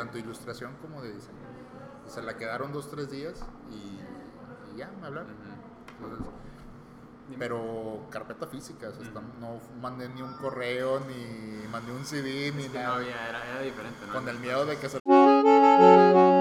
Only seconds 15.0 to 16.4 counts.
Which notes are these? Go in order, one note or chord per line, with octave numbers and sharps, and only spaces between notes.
C#4 F#4
G#4
C#4 A4
A4
F#3 A4
G#4
C#4 F#4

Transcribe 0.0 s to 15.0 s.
tanto ilustración como de diseño. Y se la quedaron dos, tres días y, y ya me hablaron. Entonces, pero carpeta física, o sea, Ujú. está- no mandé ni un correo, ni mandé un CD, ni Sí, no nada. había, era, era diferente, ¿no? con el miedo de que se